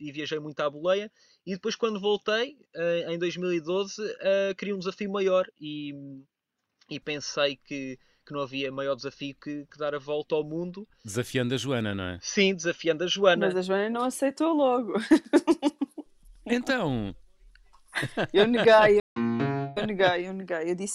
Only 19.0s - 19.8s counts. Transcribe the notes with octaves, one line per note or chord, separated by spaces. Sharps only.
A#2
C#3